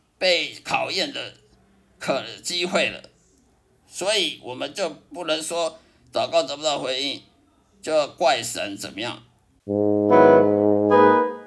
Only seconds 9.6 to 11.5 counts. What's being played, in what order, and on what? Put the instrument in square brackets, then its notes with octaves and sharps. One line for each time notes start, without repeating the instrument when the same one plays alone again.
[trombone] G#2
[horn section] D#3 F#3 B3 E4 B4
A#3 D#4 G#4 B4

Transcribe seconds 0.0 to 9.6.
被考验的可机会了。所以我们就不能说祷告得不到回应就要怪神怎么样，